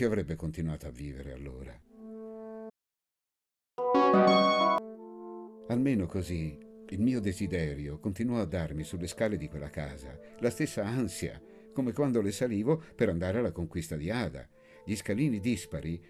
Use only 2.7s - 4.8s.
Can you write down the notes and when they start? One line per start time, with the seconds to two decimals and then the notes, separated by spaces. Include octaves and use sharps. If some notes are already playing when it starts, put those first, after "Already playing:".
3.78 B3
3.94 C#4 F#4
4.13 G3 D#5 F#5
4.27 C#6
4.60 E4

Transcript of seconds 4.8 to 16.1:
Almeno così il mio desiderio continuò a darmi sulle scale di quella casa la stessa ansia, come quando le salivo per andare alla conquista di Ada, gli scalini dispari